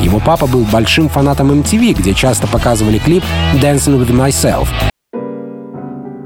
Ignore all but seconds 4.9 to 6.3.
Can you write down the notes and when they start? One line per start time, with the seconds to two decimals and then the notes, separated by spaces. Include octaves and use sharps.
5.13 C#3 G3 A#3 B4
5.74 D2 C#3 G3 B3
6.05 G4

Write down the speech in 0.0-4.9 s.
Его папа был большим фанатом MTV, где часто показывали клип «Dancing with Myself».